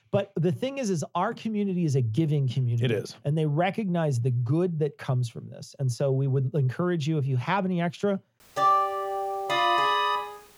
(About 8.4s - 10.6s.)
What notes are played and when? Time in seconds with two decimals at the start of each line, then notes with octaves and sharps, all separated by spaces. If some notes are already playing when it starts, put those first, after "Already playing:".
8.56 G4 D5
9.50 F4 D5 B5 D#6
9.78 G#4